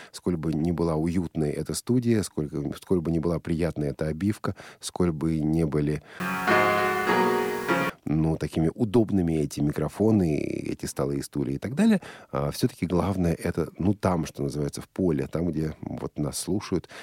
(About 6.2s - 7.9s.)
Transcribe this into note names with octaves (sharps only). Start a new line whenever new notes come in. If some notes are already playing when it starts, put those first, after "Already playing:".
Already playing: F#2 C#3 F3
G#2 F3 G#3 F#4
F#4
B2 F#3 A#3 G#4
C#3 F3